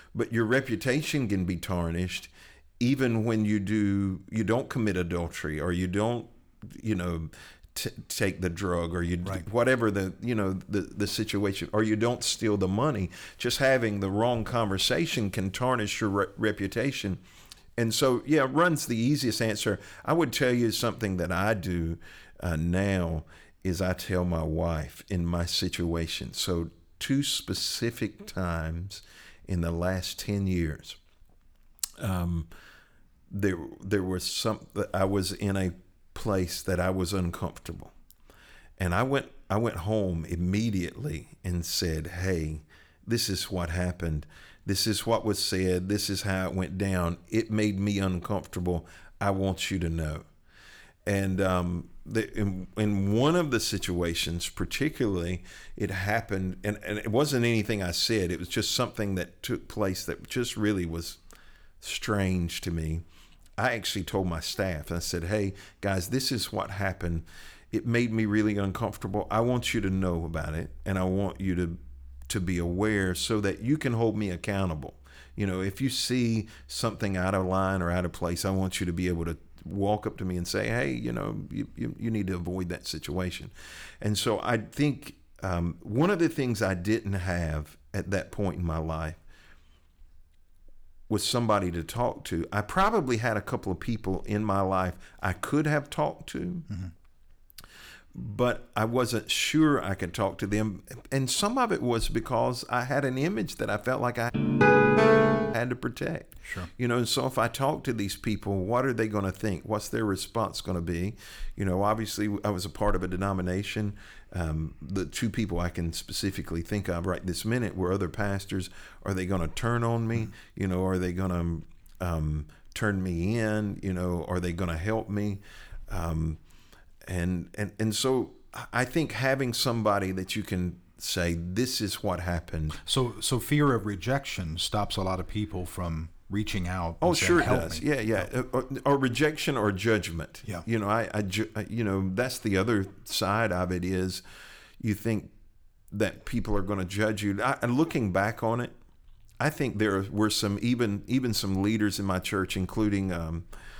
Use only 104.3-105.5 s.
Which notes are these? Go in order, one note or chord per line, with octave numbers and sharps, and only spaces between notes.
C#2 A#2 D3
G#4 B4
A3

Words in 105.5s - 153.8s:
had to protect. Sure. You know, and so if I talk to these people, what are they going to think? What's their response going to be? You know, obviously, I was a part of a denomination. Um, the two people I can specifically think of right this minute were other pastors. Are they going to turn on me? You know, are they going to um, turn me in? You know, are they going to help me? Um, and and and so I think having somebody that you can say this is what happened. So so fear of rejection stops a lot of people from reaching out. Oh, saying, sure it does. me." Yeah, yeah. Or, or rejection or judgment. Yeah. You know, I, I, ju- you know, that's the other side of it is you think that people are going to judge you. I, and looking back on it, I think there were some even even some leaders in my church, including um,